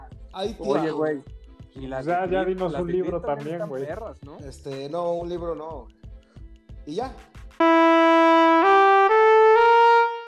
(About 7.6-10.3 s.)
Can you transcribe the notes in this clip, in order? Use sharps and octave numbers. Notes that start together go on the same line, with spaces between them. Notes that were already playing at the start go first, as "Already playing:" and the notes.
Already playing: E4
G4
A4
A#4